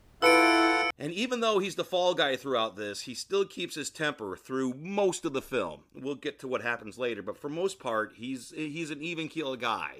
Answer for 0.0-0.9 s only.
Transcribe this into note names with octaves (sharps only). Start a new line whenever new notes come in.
E4 F4 A4 B4 F#5 E6 C#7 D7